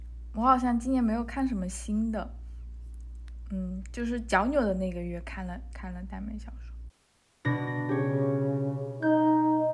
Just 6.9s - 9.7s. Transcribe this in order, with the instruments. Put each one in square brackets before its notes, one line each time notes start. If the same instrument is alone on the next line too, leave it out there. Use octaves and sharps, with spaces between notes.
[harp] B2 D4 A#6
[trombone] C#3 [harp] G4 C#5
[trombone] D#4 [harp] G6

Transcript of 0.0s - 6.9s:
我好像今年没有看什么新的，嗯，就是脚扭的那个月看了看了耽美小说，